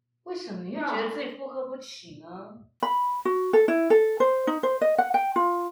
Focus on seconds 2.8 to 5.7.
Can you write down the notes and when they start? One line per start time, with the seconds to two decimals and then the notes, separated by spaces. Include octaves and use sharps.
2.83 B5
3.25 F#4
3.53 A4
3.68 E4
3.90 A4
4.20 C5
4.47 D#4
4.63 C5
4.81 D#5
4.98 F#5
5.14 G5
5.36 F4